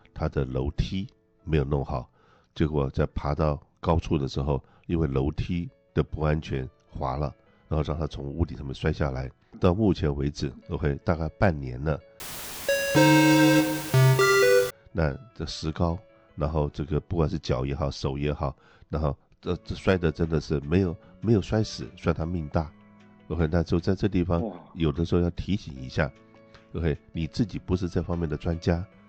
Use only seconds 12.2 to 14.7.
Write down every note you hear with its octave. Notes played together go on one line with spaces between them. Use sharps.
C#5
D3 D#4 C5
C3
G4 F6 B6
B4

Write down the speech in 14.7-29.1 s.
那这石膏，然后这个不管是脚也好，手也好，然后这这摔的真的是没有没有摔死，算他命大。OK，那就在这地方，有的时候要提醒一下，OK，你自己不是这方面的专家，